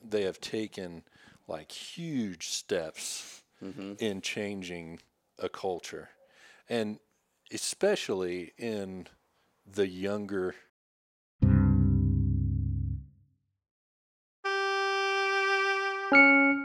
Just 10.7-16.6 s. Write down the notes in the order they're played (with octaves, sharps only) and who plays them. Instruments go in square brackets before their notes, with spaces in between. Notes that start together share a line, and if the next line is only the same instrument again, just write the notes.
[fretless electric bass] C#2 G2 C3
[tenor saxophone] G4
[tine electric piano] C#4 F6 C#7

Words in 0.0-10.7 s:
they have taken like huge steps mm-hmm. in changing a culture. And especially in the younger